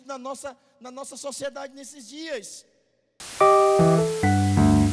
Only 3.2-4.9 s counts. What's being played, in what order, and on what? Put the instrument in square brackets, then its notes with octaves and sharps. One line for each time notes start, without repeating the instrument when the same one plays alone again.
[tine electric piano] G4 D#5 D6
[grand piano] E3
A4
[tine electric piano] G2 [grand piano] F#5 B6
[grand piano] D2